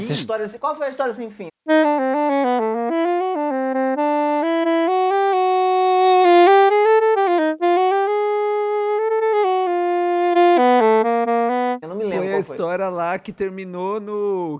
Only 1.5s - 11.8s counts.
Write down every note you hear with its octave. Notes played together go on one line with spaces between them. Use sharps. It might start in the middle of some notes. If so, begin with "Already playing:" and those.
D#4
D4
C4
D4
C#4
B3
A3
A#3
E4
F4
F#4
D4
C4
C4
D4
E4
E4
F#4
G4
F#4
F4
G4
G#4
A4
A4
G4
F4
D#4
F4
F#4
G4
G#4
A4
A4
A4
G#4
F#4
F4
F4
B3
A3
A#3
A#3
B3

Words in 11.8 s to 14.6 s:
Eu não me lembro. Foi a história lá que terminou no.